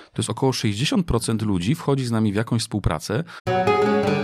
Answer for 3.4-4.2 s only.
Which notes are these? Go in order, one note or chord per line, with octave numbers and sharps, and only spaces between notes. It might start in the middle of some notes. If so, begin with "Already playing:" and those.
B2 F#3
G#4
G#3 C#4
D3 G3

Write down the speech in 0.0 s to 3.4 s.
to jest około 60% ludzi wchodzi z nami w jakąś współpracę,